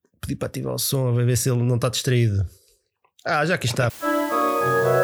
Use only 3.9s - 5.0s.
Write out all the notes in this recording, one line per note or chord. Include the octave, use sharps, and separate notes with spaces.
D4 E4
A#3 D4 F#4 C#5 C#6 D#6
F#2 C3 G#5
F#4 B4 C#5 D#5 E5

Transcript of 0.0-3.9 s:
Pedi para ativar o som, a ver se ele não está distraído. Ah, já que está.